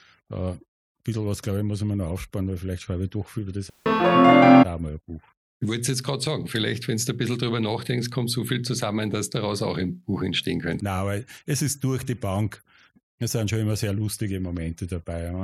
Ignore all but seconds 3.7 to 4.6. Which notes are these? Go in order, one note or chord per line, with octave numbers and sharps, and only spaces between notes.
A3
F3 C#5
C3
F5
D4
C3 G5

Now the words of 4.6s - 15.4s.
auch mal ein Buch. Ich wollte es jetzt gerade sagen, vielleicht, wenn du ein bisschen drüber nachdenkst, kommt so viel zusammen, dass daraus auch ein Buch entstehen könnte. Nein, weil es ist durch die Bank. Es sind schon immer sehr lustige Momente dabei.